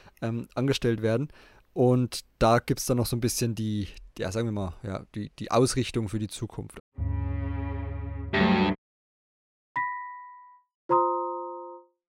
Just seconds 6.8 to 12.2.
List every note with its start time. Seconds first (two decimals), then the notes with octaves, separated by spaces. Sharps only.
6.98 D2 G2 C#3
8.34 D2 G2 F#3 G4 E5
9.76 B5 A#6 B6
10.89 F4 C5 A#5 C6 D#6